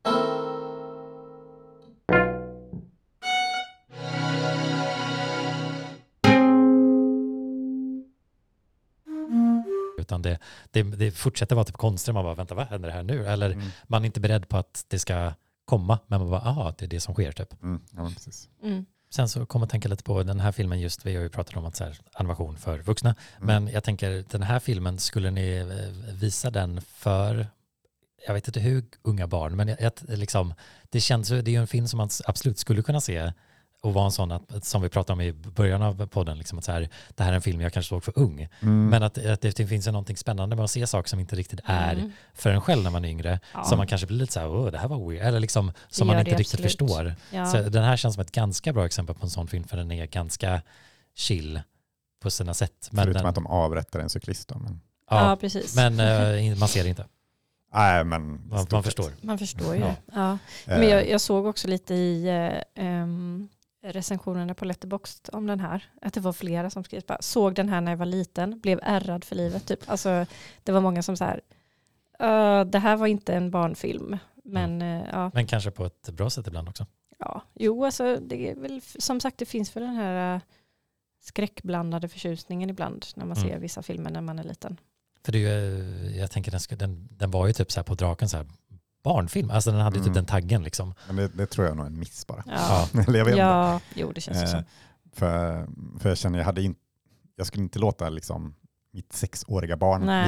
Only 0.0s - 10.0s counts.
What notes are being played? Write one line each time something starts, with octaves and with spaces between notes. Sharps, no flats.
D#3 A3 C4 E4 A4 A#4
B1 F4
F#5
B2 D#3 C#4 F#5 B5 F6
C4 G#4
D#4
A#3
G4